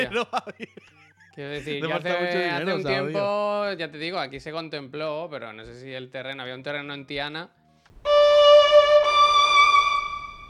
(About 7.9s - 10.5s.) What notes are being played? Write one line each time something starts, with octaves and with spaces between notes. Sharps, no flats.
D5
D6